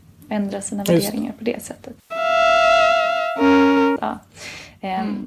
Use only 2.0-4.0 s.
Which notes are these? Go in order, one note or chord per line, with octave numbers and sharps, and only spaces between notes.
E5 F5
C#4 A#4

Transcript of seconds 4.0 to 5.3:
Ja. Ehm, mm.